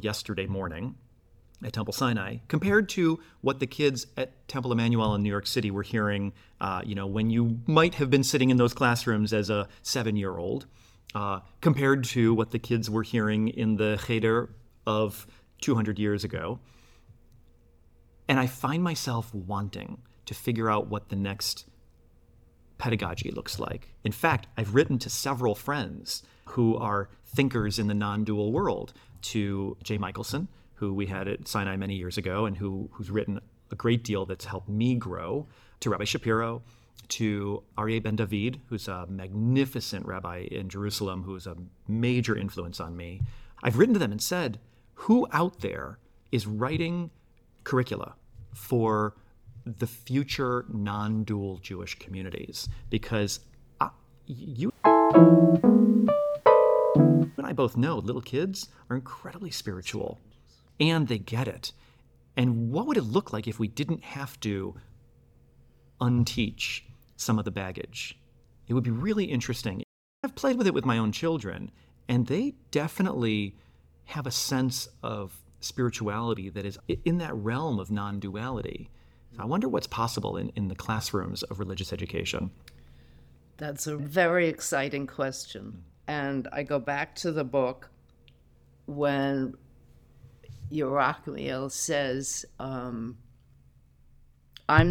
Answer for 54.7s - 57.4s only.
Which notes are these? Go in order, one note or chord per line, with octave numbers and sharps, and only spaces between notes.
E4 A4 E5 G#5 A5 C6
E3 F3 D#4 E4 C#5 E5
G#3 A#3 B3
D5
A4 B4 C5 D5 D#5 B5
D3 E3 B3 E4